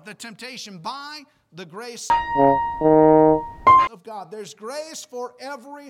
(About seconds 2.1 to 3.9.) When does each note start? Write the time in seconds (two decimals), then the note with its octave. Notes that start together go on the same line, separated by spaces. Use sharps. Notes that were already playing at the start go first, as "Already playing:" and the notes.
Already playing: A#5
2.37 C#3
2.81 D#3
3.67 C6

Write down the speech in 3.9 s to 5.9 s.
of God. There's grace for every